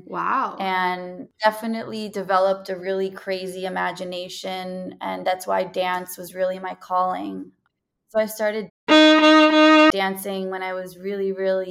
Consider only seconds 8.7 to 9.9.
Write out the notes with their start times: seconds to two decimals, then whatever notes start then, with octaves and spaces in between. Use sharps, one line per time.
8.90 D#4
9.20 D#4
9.52 D#4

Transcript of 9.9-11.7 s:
dancing when I was really, really